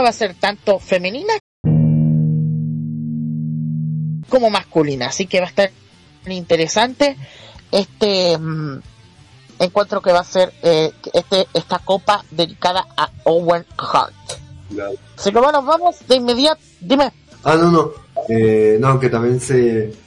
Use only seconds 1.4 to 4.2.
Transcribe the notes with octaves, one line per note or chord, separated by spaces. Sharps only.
A2 D#3 A#3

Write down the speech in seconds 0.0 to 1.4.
va a ser tanto femenina